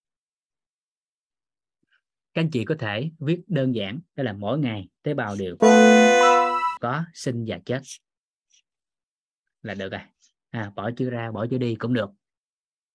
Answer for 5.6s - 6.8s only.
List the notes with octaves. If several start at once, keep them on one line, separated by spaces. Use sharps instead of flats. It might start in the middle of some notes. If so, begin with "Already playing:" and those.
A3 B3 F4 B4
B5 E6